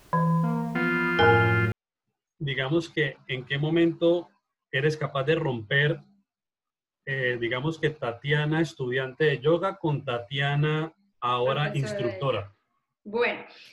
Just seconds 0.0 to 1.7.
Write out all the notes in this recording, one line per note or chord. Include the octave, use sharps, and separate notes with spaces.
E3
A#3
F3 B3 F4
F#2 A2 A#4 G#5 F6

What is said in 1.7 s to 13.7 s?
digamos que en qué momento eres capaz de romper, eh, digamos que Tatiana, estudiante de yoga, con Tatiana, ahora instructora. Bueno,